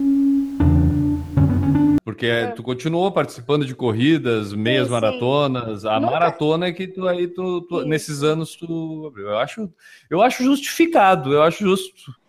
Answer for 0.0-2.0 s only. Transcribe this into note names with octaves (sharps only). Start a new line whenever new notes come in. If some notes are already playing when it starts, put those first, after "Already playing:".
Already playing: C#4
E2 C#3 D4
F#2 D3 C#4
B3
C#4
D4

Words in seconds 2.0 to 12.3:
Porque é. tu continuou participando de corridas, meias sim, maratonas, sim. a Nunca... maratona é que tu aí tu, tu nesses anos tu eu acho eu acho justificado, eu acho justo.